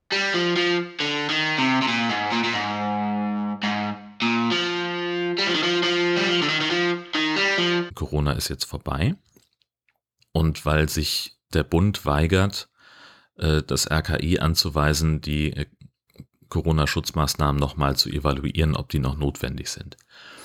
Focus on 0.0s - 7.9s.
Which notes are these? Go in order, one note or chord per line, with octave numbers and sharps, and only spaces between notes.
G3
F3
F3
D3
D#3
C3
C3
A#2
G#2
A#2
A#2
G#2
G#2
A#2
F3
G3
F3
D#3
F3
F3
G3
F3
D3
D#3
D#3
F3
D#3
G3
F3